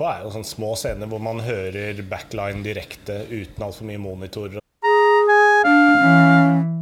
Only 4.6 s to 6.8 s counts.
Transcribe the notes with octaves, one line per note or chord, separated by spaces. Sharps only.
G#4 A#5
G#5
D4 F5
E3 C#4